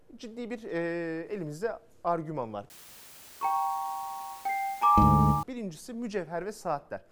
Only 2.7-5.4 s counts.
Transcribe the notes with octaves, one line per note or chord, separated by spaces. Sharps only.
G5 A#5 C#6
G5 C7
G#5 A#5 D6
D2 G#2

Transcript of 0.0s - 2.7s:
ciddi bir e, elimizde argüman var.